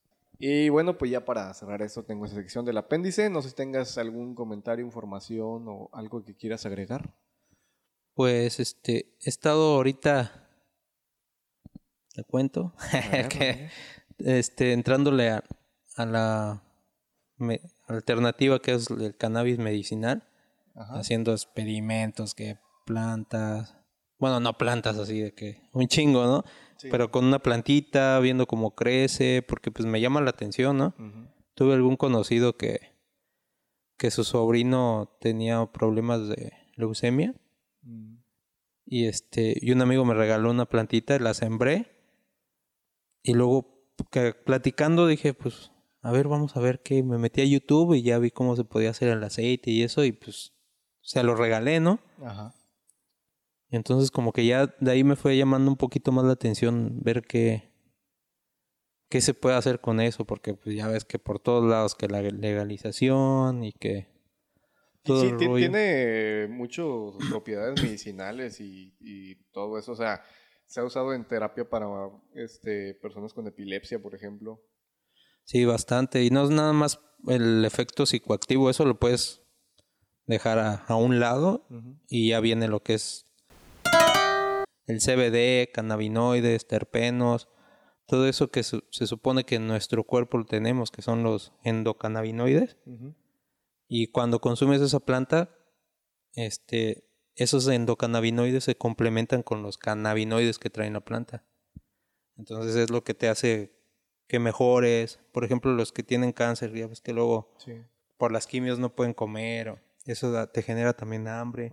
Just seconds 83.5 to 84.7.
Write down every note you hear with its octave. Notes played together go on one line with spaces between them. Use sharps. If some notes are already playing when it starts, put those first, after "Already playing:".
F5
E4
D#5
F#5
G4